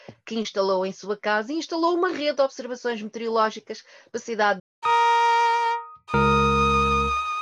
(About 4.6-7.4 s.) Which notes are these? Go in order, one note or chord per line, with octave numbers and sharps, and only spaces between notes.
A#4 D#6
C#2 A#4 D#6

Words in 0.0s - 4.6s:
que instalou em sua casa e instalou uma rede de observações meteorológicas para a cidade